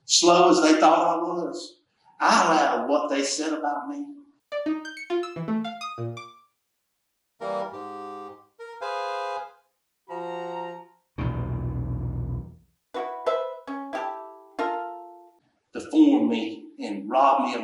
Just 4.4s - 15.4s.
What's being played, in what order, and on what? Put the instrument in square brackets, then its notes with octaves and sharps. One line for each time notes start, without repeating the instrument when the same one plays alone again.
[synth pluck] D5
D#4
G6
C#7
F4
E6
E3
A3
F5
D#6
A#2
D6
[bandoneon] E3 G3 A#3 A#4
G#2 G4
A#4
G#4 B4 C5 F5 G#5
[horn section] F3 F#4 A#5
[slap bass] B1 E2 A#2 D#3
[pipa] E4 F#4 B4
B4 C5 E5
C#4
E4 G4 A4
F4 A4 A#4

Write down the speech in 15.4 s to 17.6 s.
to form me and rob me of